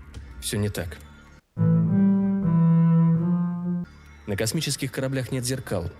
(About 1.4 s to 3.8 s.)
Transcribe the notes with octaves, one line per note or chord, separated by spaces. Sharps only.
A2 E3
G3
E3
F3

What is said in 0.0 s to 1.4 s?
Все не так.